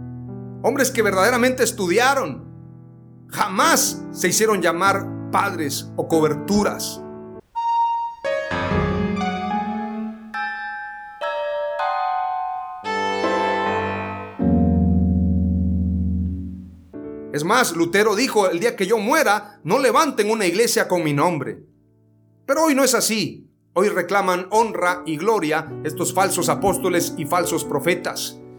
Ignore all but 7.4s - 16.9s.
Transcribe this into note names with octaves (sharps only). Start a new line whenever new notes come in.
A#5
C#5 D#5
G1 F2 D6 G#6
G#1 F2 F#3 G#4 D6
G#3
F#5 D6
A3 G#5
G#5 E6 G6 A6
D5 E5 A#5 E6 G#6
F#5 G5 A5 C6 D#6 F#6
G2 A4
E4 C5
G1
E2 G2 F#3 A#3 C#4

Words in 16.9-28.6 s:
Es más, Lutero dijo, el día que yo muera, no levanten una iglesia con mi nombre. Pero hoy no es así. Hoy reclaman honra y gloria estos falsos apóstoles y falsos profetas.